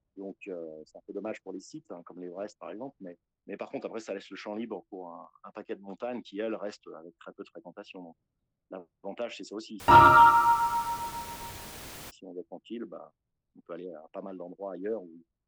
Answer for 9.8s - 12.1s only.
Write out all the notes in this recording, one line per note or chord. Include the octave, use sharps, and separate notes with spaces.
A#5 D6 E6 F6